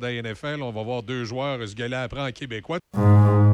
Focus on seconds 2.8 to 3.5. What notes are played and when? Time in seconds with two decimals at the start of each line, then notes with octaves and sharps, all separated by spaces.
2.95 G#2